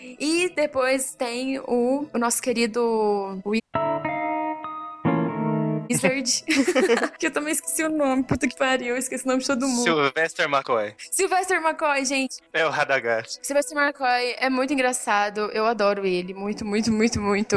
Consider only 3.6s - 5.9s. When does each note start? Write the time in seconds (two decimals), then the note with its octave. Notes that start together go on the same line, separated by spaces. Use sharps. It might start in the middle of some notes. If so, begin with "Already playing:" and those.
3.75 D3 E4 E5 A#5 E6
4.05 D#4 F5
4.64 D#6
5.05 E3 A3 A#3 C#4 F4
5.28 D#3 A3 A#4